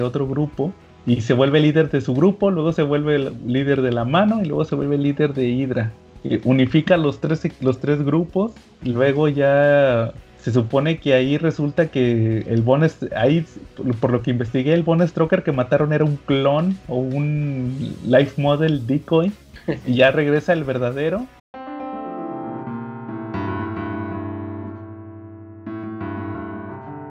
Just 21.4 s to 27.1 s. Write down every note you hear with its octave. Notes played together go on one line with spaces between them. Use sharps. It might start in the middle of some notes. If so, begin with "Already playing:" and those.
C4
D4
C4
A3
F3
E3
C3
A#2
C3
A#2
A2
G2
G2
A2
G2
A2
G2
A2
A2
A2
G2
A2
G2
A2
C3
D3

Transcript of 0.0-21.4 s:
otro grupo. Y se vuelve líder de su grupo, luego se vuelve líder de la mano y luego se vuelve líder de Hydra. unifica los tres, los tres grupos y luego ya se supone que ahí resulta que el Von ahí por lo que investigué el Von Stroker que mataron era un clon o un life model decoy y ya regresa el verdadero